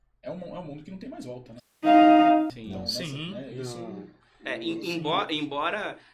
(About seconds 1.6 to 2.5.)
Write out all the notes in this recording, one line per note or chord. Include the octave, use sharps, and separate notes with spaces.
D#4 F5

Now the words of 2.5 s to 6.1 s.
Sim. Então, nessa- Sim. né, isso. É, em- embora, embora